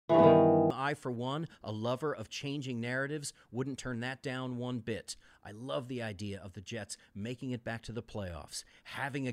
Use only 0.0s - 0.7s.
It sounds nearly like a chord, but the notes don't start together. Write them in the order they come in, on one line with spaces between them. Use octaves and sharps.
E3 G2 B3 D#3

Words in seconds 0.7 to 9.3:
I, for one, a lover of changing narratives, wouldn't turn that down one bit. I love the idea of the Jets making it back to the playoffs, having a